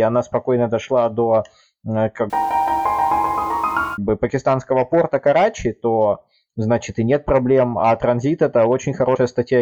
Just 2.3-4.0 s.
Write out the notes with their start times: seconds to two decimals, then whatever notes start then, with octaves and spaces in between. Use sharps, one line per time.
2.33 G5 A#5
2.51 G5 A#5
2.67 G5 A#5
2.85 G#5 C6
2.98 G5 A#5
3.11 G#5 C6
3.24 G#5 C6
3.38 C6 D#6
3.50 A#5 C#6
3.64 C6 D#6
3.77 C#6 F6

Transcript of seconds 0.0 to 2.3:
она спокойно дошла до э, как